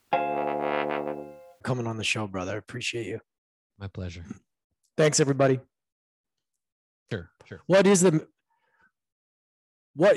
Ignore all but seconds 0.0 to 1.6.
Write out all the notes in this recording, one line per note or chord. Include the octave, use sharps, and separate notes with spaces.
D2 C5 F5 G#5